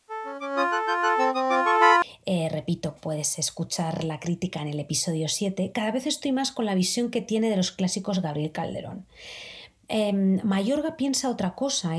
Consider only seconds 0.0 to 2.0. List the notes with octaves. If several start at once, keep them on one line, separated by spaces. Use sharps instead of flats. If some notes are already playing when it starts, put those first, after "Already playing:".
A4
C#4
C#4 D6
F4 D#6
A4 F#6
F4 G6
A4 F#6
C4 E6
C4 D#6
F4 D6
A4 C#6
F4 B5